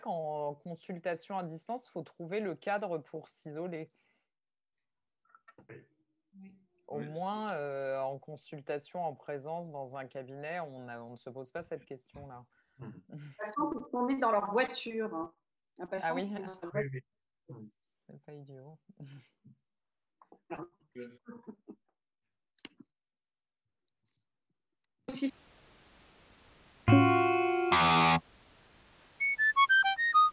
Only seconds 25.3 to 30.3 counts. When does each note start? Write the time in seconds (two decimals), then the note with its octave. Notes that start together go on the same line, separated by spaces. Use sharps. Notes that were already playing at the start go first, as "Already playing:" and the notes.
26.88 A2 C#4 F4 F#4
27.72 E2
29.20 C#7
29.38 A6
29.56 C#6
29.69 G6
29.84 G5
29.97 A#6
30.14 D#6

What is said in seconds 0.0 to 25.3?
qu'en consultation à distance, il faut trouver le cadre pour s'isoler. Au moins, euh, en consultation en présence dans un cabinet, on, ne se pose pas cette question-là. Les patients peuvent tomber dans leur voiture. Hein. ah oui, c'est pas idiot. aussi